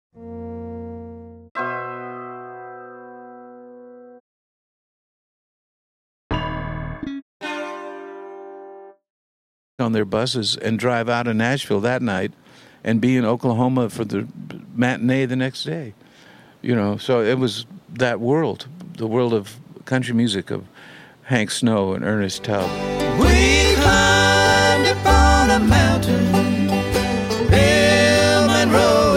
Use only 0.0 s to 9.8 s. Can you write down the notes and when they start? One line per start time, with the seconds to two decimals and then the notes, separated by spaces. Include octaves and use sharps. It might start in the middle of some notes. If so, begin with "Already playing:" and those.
0.17 F2 A#3
1.55 B2 B3 C5 E5
6.31 D#1 G#1 B5 F7
7.03 C#4 D4
7.41 G3 D4 F4